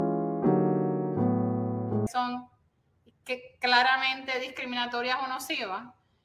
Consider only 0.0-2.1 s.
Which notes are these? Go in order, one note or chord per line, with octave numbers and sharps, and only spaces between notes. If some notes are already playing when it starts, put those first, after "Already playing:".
Already playing: E3 G#3 C#4 F4
D3 F#3 A#3 D#4 G4
A2 F#3 B3
A2 G#3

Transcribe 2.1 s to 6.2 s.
son que claramente discriminatorias o nocivas.